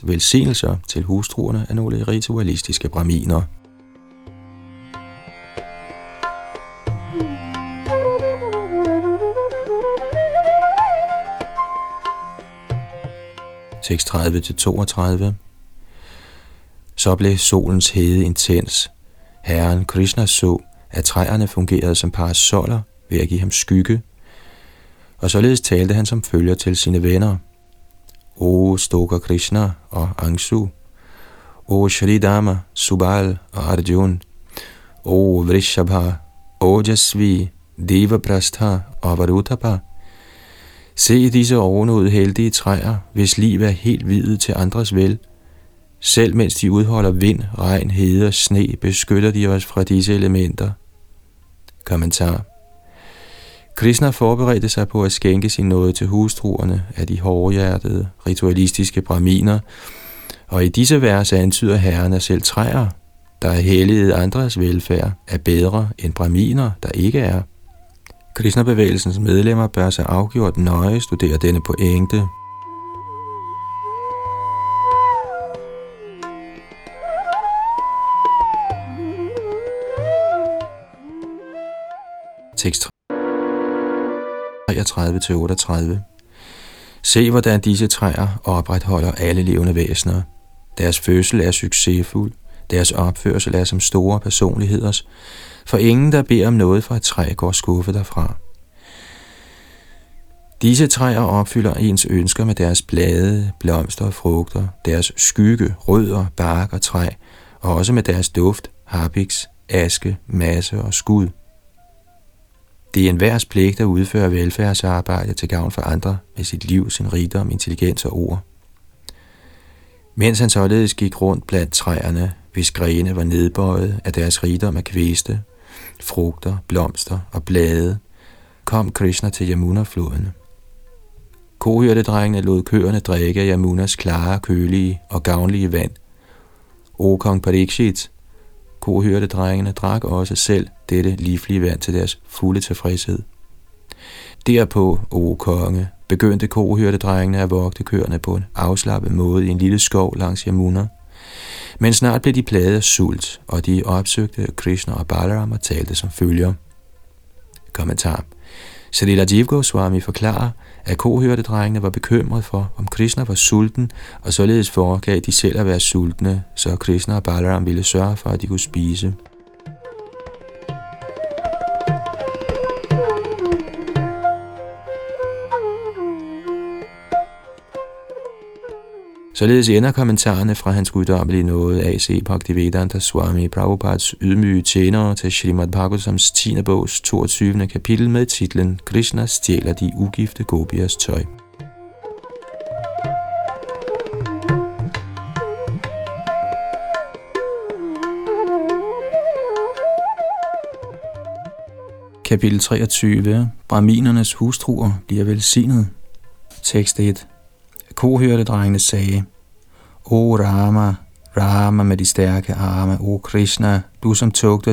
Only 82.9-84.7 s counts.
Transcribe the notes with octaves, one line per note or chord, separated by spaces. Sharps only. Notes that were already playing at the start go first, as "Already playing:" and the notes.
B3 D4 F4 A#4 B4 C#5
B4 D5